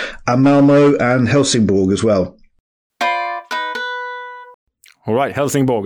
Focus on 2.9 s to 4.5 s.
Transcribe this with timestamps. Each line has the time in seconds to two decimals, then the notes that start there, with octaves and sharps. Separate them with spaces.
3.01 F4 C5 D5 B5
3.51 D#4 B4
3.75 B4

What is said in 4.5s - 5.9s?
All right, Helsingborg.